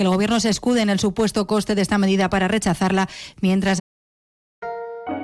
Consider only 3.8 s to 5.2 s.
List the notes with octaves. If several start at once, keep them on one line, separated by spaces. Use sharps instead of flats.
A#4 F5
C#4 D#4 F#5